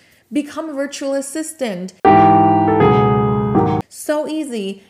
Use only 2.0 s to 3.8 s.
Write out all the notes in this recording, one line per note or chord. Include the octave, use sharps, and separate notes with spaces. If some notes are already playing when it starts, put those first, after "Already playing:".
G#2 E3 G4
A4
C#2 B2 F#3 G#4
G#2 D#3 F#3 G4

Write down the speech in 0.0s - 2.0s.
Become a virtual assistant.